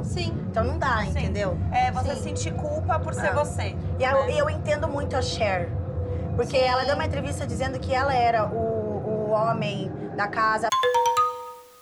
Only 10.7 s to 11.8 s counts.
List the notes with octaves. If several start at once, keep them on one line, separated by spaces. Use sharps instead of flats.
C6
B4
A#5
A#5
D#6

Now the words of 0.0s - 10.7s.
Sim. Então não dá, Sim. entendeu? É, você Sim. sentir culpa por ser Ah. você. E eu, e eu entendo muito a Cher. Porque ela deu uma entrevista dizendo que ela era o, o homem da casa, a